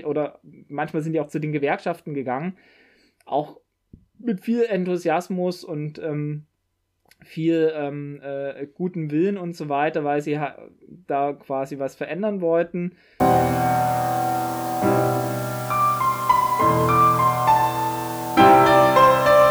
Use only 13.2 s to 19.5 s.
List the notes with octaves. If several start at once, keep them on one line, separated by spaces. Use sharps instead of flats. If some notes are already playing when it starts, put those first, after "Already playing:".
Already playing: E2 B2 G3 C4 F#5
B2 G3 C4 E4
D6
C6
B5
E2 B2 A3 C6
D6
C6
A5
C3 G3 C4 E4 G5
D5
C5
D5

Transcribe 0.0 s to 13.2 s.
ich, oder manchmal sind die auch zu den Gewerkschaften gegangen, auch mit viel Enthusiasmus und ähm, viel ähm, äh, guten Willen und so weiter, weil sie da quasi was verändern wollten.